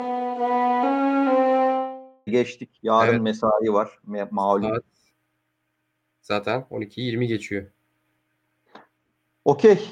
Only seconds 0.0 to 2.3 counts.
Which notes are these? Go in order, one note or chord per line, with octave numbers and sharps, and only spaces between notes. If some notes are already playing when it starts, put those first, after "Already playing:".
Already playing: B3
B3
C#4
C4